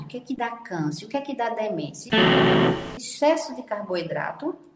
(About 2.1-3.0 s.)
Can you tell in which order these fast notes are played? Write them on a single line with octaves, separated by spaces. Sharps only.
A3 F#3 E2 C3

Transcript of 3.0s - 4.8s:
Excesso de carboidrato,